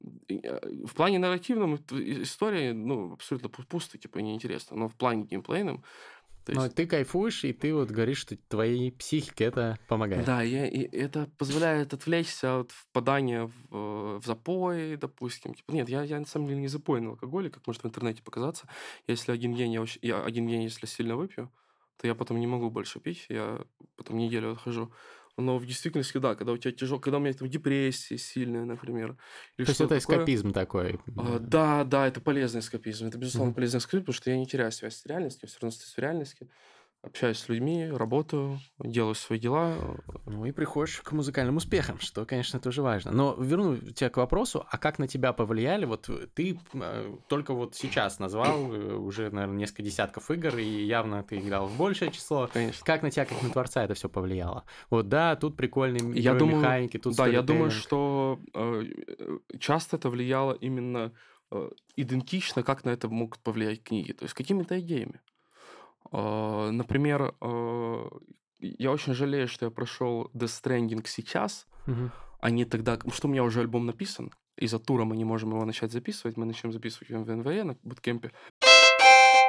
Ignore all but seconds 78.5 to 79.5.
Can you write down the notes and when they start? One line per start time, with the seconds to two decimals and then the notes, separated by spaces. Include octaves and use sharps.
78.62 C5 E5
78.99 C5 G5